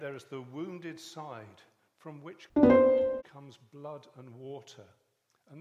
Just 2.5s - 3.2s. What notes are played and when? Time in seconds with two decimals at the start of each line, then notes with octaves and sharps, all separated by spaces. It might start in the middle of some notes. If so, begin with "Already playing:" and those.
2.56 D4
2.63 B3
2.70 C5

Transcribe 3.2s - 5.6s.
comes blood and water. And